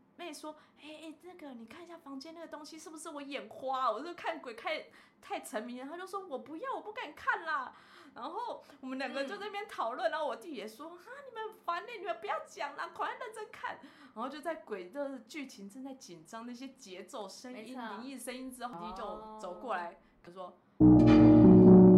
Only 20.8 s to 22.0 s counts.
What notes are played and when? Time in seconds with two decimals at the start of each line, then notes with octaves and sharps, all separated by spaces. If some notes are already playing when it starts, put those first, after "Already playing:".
Already playing: B1
20.95 A#2
21.19 A#2
21.43 F#3
21.66 F#3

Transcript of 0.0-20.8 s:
妹说，哎、哎、那个你看一下房间那个东西是不是我眼花？我就看鬼看太沉迷了，她就说我不要，我不敢看啦。然后我们两个就在那边讨论，然后我弟也说：“啊，你们很烦呢，你们不要讲啦，快认真看。”然后就在鬼的剧情正在紧张，那些节奏、声音、灵异声音之后，弟弟就哦走过来，他说